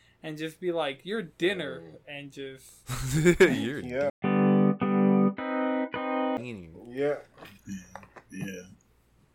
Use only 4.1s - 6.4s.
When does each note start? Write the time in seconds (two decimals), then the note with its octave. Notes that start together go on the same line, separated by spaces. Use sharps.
4.24 D3 G3 B3
4.82 D3 G3 B3
5.38 C4 D#4 B4
5.94 C4 D#4 B4